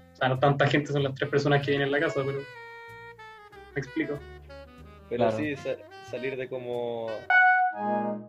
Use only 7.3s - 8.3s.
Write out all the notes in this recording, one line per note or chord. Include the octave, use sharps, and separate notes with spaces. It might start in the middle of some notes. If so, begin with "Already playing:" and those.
Already playing: F#5
A#2 G#3 D#4 G#5